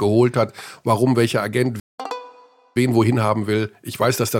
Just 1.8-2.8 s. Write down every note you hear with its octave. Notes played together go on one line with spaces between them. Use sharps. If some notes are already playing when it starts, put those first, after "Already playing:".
C4
G4
B4